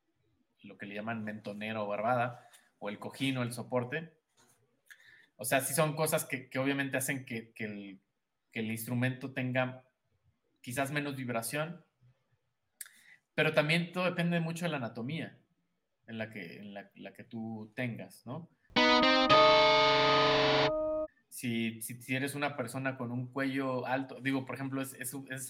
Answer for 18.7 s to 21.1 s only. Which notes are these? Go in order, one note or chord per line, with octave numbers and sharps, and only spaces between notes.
B3 D#4
C4
C#3 A4 D#5 C#6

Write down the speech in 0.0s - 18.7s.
lo que le llaman mentonero o barbada, o el cojín o el soporte. O sea, sí son cosas que, obviamente hacen que, el, instrumento tenga quizás menos vibración, pero también todo depende mucho de la anatomía en la que, en la, que tú tengas, ¿no?